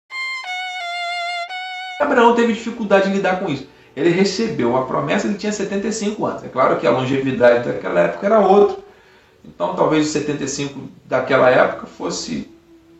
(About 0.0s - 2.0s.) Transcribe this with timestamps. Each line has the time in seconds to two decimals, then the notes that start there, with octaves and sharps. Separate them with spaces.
0.11 C6
0.46 F#5
0.81 F5
1.50 F#5